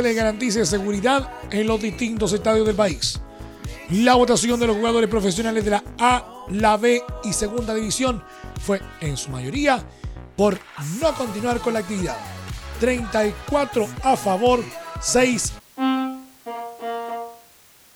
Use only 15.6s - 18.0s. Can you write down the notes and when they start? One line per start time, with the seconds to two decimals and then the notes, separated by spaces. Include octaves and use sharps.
15.79 C4
16.46 A#3
16.80 A#3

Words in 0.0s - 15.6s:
les garantice seguridad en los distintos estadios del país. La votación de los jugadores profesionales de la A, la B y Segunda División fue en su mayoría por no continuar con la actividad. 34 a favor, 6